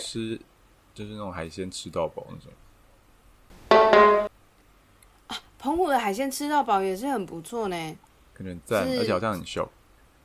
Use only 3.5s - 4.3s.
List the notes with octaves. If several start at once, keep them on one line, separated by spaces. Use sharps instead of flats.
A3
G#3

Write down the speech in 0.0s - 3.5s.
吃，就是那种海鲜吃到饱那种，